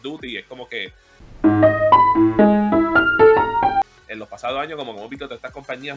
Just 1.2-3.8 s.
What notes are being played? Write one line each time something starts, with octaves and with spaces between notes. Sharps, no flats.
G#2
D#5
B5
A2
G#3
E4
F6
A4
A#5
G5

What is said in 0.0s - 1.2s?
Duty. Y es como que